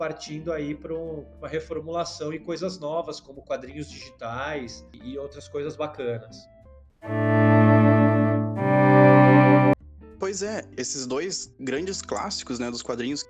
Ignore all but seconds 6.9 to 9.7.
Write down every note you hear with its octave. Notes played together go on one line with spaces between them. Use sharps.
A2 A3 D4
C3 G3 D4